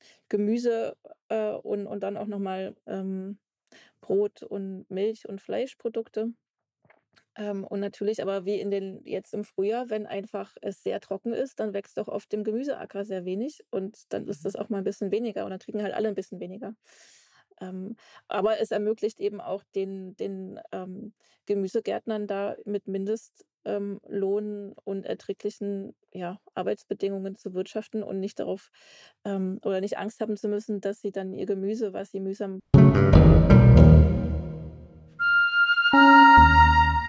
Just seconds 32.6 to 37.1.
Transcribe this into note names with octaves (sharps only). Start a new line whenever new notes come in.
C#3 F#3 A3
G2
F#1 D#2 E3
B1 A#2 G3
D#2 F3
F6
C#4 A#5
D#2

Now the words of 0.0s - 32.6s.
Gemüse äh, und, und dann auch nochmal ähm, Brot und Milch und Fleischprodukte. Ähm, und natürlich aber wie in den jetzt im Frühjahr, wenn einfach es sehr trocken ist, dann wächst auch auf dem Gemüseacker sehr wenig und dann ist das auch mal ein bisschen weniger und dann kriegen halt alle ein bisschen weniger. Ähm, aber es ermöglicht eben auch den, den ähm, Gemüsegärtnern da mit Mindest ähm, und erträglichen ja, Arbeitsbedingungen zu wirtschaften und nicht darauf ähm, oder nicht Angst haben zu müssen, dass sie dann ihr Gemüse, was sie mühsam